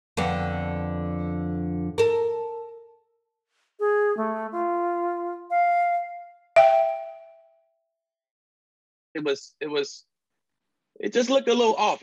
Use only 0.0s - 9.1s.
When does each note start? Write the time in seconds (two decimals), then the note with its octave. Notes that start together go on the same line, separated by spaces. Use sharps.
0.17 F2 D3 B3
1.98 A4 A#4
3.80 G#4
4.17 A3
4.52 F4
5.51 F5
6.56 E5 G5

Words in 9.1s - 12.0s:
It was it was it just looked a little off.